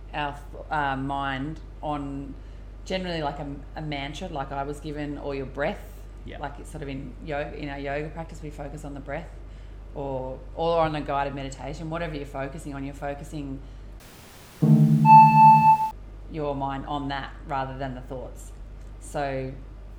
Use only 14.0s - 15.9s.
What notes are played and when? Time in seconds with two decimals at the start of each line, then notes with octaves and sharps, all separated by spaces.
14.62 D3 D#3 A3
15.05 A5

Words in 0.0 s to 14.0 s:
our uh, mind on generally like a, a mantra, like I was given, or your breath. Yeah. Like it's sort of in yoga, in our yoga practice, we focus on the breath, or or on a guided meditation. Whatever you're focusing on, you're focusing